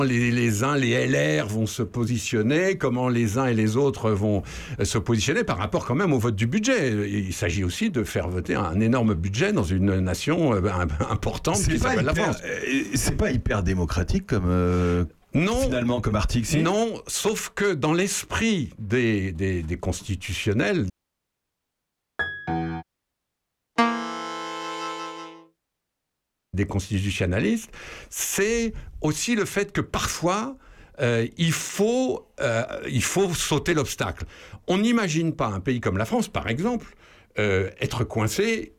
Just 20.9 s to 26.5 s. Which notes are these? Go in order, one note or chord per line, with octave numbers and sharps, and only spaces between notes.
G#6
E2
E3 A#3 A4 C5